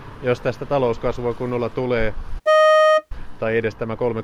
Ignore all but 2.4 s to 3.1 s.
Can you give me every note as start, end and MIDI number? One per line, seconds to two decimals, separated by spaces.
2.47 2.97 75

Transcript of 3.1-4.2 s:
tai edes tämä 3-2